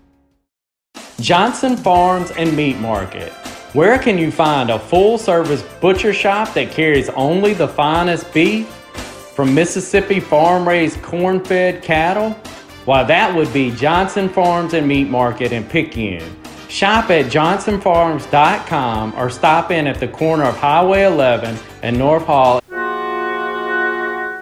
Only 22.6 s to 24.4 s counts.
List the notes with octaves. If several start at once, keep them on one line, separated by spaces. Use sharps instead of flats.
F3 G#3 A#3 F4 F#4